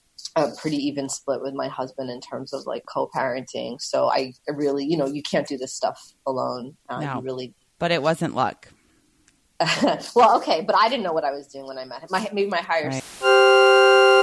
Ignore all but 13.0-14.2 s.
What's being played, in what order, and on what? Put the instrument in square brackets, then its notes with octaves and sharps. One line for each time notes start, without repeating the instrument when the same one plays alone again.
[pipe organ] G4 C5 F6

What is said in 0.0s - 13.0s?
a pretty even split with my husband in terms of like co-parenting. So I really, you know, you can't do this stuff alone. Uh, no, really, but it wasn't luck. well, okay, but I didn't know what I was doing when I met him. My, maybe my higher right.